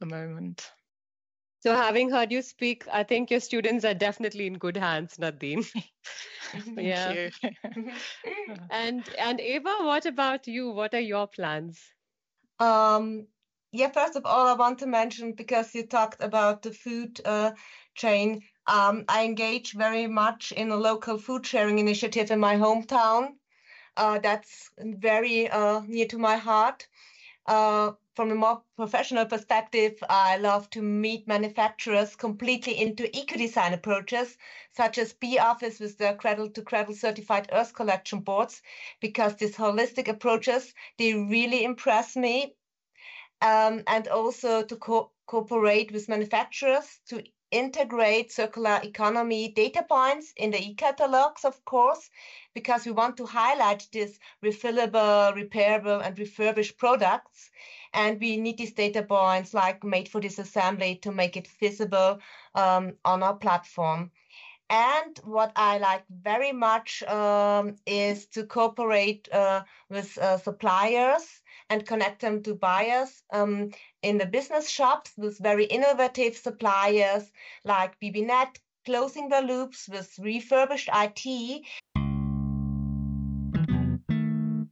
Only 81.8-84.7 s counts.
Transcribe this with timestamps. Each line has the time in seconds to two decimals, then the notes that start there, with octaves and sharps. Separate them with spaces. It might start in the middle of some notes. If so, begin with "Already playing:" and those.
81.95 C#2
83.54 G2 D#3 E3 G#3
83.68 E2 C3 F#3 B3
84.09 D#3 A3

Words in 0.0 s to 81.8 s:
the moment. So, having heard you speak, I think your students are definitely in good hands, Nadine. yeah. and and Eva, what about you? What are your plans? Um, yeah, first of all, I want to mention because you talked about the food uh, chain. Um, I engage very much in a local food sharing initiative in my hometown. Uh, that's very uh, near to my heart. Uh, from a more professional perspective, I love to meet manufacturers completely into eco-design approaches, such as Bi-Office with their cradle-to-cradle certified earth collection boards, because these holistic approaches, they really impress me. Um, and also to co- cooperate with manufacturers to integrate circular economy data points in the e-catalogs, of course, because we want to highlight these refillable, repairable, and refurbished products. And we need these data points like made for disassembly to make it visible um, on our platform. And what I like very much um, is to cooperate uh, with uh, suppliers and connect them to buyers um, in the business shops with very innovative suppliers like BBNet, closing the loops with refurbished IT.